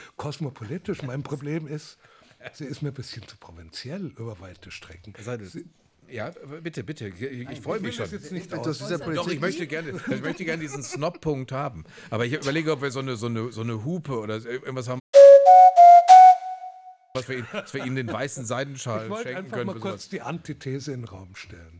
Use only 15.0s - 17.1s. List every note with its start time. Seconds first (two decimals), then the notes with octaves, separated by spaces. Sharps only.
15.14 C#5
15.46 F#5
15.77 F5
16.09 F#5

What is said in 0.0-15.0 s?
kosmopolitisch. Mein Problem ist, sie ist mir ein bisschen zu provinziell über weite Strecken. Sie, ja, bitte, bitte. Ich, ich freue mich schon. Jetzt nicht das Doch, ich möchte gerne, ich möchte gerne diesen Snob-Punkt haben. Aber ich überlege, ob wir so eine, so eine, so eine Hupe oder irgendwas haben,